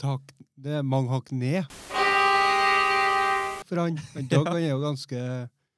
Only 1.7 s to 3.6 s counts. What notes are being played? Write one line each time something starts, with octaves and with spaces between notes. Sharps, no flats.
G#3 G4